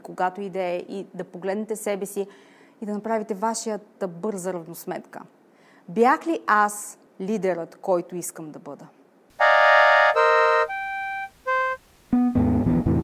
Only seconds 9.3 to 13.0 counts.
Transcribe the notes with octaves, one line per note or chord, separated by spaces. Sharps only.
D5 D#5 F5 F#5 G#5 A#5
A#4 C5 D#5 E6
G5
C5
B3
D#2 G#2 B3
D1 A#1 E3 B3
E2 A2 C3 E3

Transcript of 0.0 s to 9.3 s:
когато и да е, и да погледнете себе си и да направите вашата бърза равносметка. Бях ли аз лидерът, който искам да бъда?